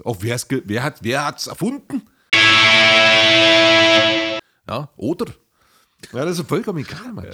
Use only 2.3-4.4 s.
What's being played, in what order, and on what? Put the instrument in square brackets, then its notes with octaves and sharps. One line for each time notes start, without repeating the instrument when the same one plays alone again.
[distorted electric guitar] E4 C#5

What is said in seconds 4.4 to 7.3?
Ja, oder? Ja, das ist vollkommen egal, Mann.